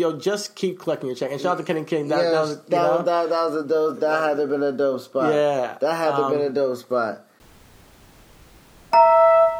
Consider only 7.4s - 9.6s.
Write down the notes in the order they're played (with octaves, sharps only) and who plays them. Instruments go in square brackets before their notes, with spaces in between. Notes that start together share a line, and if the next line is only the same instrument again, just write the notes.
[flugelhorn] E5 [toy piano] A#5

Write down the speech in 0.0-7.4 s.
Yo, just keep collecting your check. And shout out to Kenny King. That, Yes, that was, you that, know? that, that was a dope. That had to have been a dope spot. Yeah, that had to have um, been a dope spot.